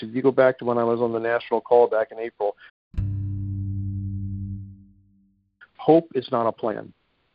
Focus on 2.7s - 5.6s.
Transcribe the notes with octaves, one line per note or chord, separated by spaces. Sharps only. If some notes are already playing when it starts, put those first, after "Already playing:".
F1 G2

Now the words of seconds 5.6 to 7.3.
hope is not a plan.